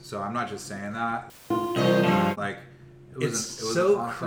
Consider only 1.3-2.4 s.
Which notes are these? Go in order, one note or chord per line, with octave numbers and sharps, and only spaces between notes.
F4
C2 E3 C#4 D#5
G2 C#3 F3 C4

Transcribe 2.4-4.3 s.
Like It was it's an- it was so awesome.